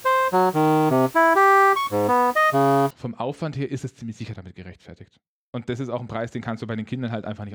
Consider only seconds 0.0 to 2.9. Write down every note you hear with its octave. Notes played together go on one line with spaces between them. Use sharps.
C5
F#3
D#3
C3
E4
G4
C#6
G#2
B3
D#5
C#3